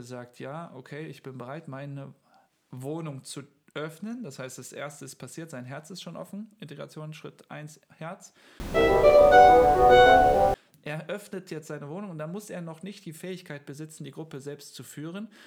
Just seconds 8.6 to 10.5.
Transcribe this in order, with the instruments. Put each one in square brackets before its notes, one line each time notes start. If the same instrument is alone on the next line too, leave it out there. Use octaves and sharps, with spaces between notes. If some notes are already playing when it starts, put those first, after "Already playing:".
[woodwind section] C2 [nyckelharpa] E5
[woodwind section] B2 G3
[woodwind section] D2 [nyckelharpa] D5
[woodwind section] D3 F#3 B3
[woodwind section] G2 [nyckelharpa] F#5
[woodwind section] E3 B3
D3
G3 B3 F#4
[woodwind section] B2 [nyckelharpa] F#5
[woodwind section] A3 C4
D2
C3 G3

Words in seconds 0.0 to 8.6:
sagt, ja, okay, ich bin bereit, meine Wohnung zu öffnen. Das heißt, das erste ist passiert, sein Herz ist schon offen. Integration Schritt 1, Herz.